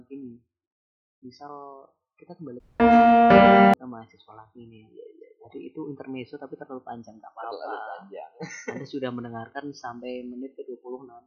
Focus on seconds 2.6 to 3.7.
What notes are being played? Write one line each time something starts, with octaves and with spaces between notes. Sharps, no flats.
A#3
G3